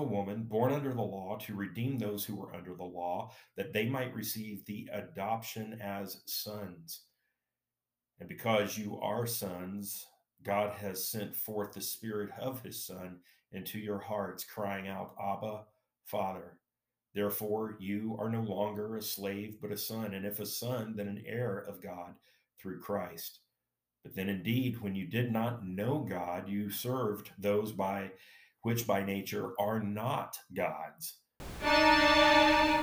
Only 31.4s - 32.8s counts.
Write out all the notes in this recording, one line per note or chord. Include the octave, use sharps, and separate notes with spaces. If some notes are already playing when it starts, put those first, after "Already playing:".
D4 D#4 D5 A5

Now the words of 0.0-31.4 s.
a woman, born under the law, to redeem those who were under the law, that they might receive the adoption as sons. And because you are sons, God has sent forth the Spirit of His Son into your hearts, crying out, Abba, Father. Therefore, you are no longer a slave, but a son, and if a son, then an heir of God through Christ. But then indeed, when you did not know God, you served those by which by nature are not God's.